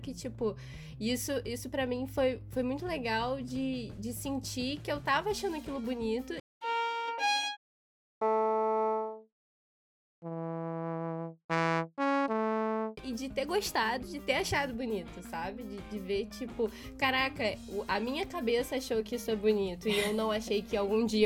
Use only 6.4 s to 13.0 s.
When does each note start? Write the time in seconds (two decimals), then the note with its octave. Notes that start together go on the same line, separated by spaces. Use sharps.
6.63 A#4
7.19 G#5
8.22 A3
10.25 E3
11.50 E3
11.98 C#4
12.29 A3